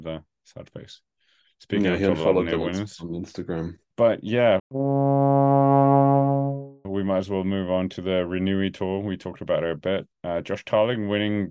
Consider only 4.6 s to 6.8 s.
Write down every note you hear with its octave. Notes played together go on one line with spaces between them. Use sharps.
C#3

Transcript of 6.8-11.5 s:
we might as well move on to the Renewi Tour. We talked about it a bit. Uh, Josh Tarling winning